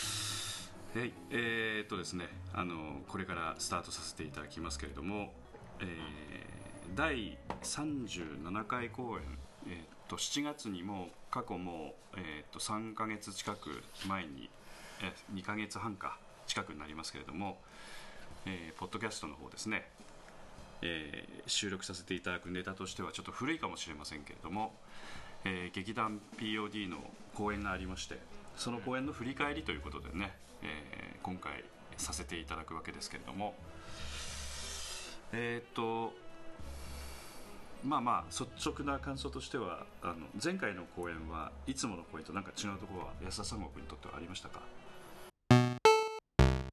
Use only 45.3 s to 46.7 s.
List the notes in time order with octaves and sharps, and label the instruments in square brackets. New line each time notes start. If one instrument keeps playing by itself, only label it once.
[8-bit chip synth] B2
A4
C2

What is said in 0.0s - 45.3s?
はい、えーっとですね、あのこれからスタートさせていただきますけれども、えー第37回公演、えーっと7月にも過去も、えーっと3ヶ月近く前に、え2ヶ月半か近くになりますけれども、えーポッドキャストの方ですね、えー収録させていただくネタとしてはちょっと古いかもしれませんけれども、えー劇団 POD の 公演がありましてその公演の振り返りということでね、えー今回させていただくわけですけれどもえーっとまあまあ率直な感想としてはあの前回の公演はいつもの公演となんか違うところは安田三国にとってはありましたか？